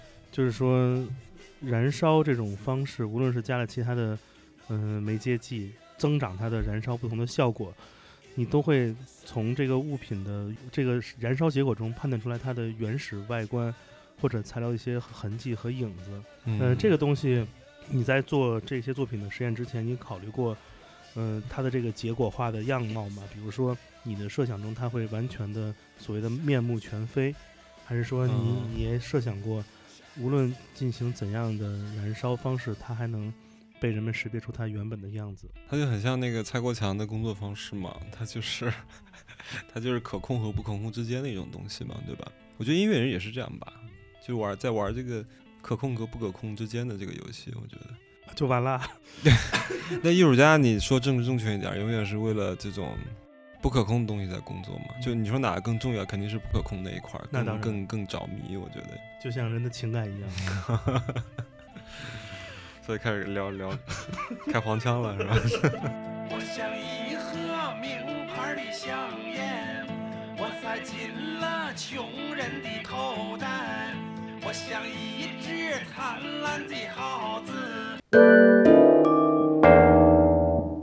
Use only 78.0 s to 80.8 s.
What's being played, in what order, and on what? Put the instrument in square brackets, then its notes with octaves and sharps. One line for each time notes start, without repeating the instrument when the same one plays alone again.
[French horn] G3 [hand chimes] A#3 F#6 G6 [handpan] A4 B4 D5
[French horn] D#3 [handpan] C#4 E4 [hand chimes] F4 A4 B4 [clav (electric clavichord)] D#5
[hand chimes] D6
[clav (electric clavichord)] E2 A#3 C5 [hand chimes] D4 D#4